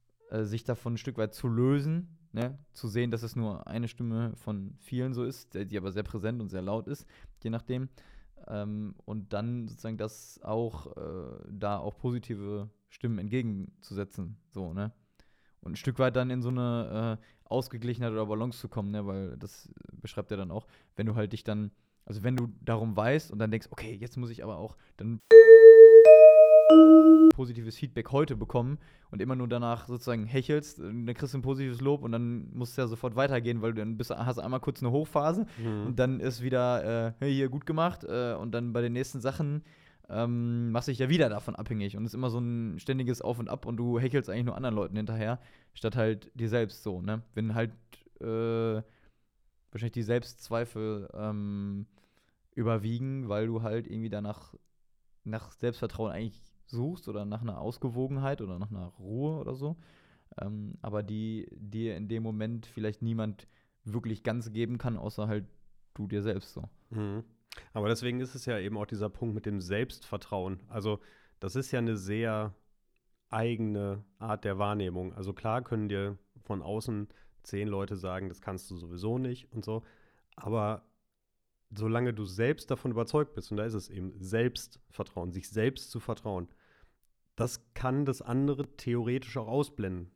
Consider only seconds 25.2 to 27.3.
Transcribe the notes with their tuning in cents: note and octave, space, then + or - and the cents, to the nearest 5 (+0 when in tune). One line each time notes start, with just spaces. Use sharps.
A4 +40
D#5 +5
D#4 +40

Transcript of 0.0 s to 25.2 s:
äh, sich davon ein Stück weit zu lösen, ne? zu sehen, dass es nur eine Stimme von vielen so ist, die aber sehr präsent und sehr laut ist, je nachdem. Ähm, und dann sozusagen das auch, äh, da auch positive Stimmen entgegenzusetzen, so, ne? Und ein Stück weit dann in so eine äh, Ausgeglichenheit oder Balance zu kommen, ne? Weil das beschreibt er dann auch, wenn du halt dich dann also wenn du darum weißt und dann denkst, okay, jetzt muss ich aber auch dann